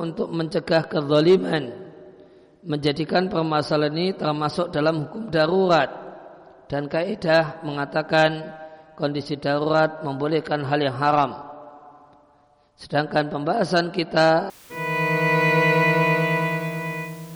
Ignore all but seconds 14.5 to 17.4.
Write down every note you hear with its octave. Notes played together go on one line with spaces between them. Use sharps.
D#3 E3 B4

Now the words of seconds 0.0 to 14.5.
untuk mencegah kezaliman. Menjadikan permasalahan ini termasuk dalam hukum darurat. Dan kaidah mengatakan kondisi darurat membolehkan hal yang haram. Sedangkan pembahasan kita